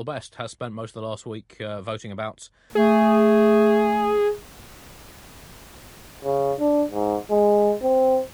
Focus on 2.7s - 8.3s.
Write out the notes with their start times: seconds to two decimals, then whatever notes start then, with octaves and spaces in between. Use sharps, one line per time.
2.75 A3 G#4
6.24 C#3
6.59 D4
6.91 G#2
7.30 G#3
7.83 C4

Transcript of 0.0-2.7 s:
best, has spent most of the last week uh, voting about.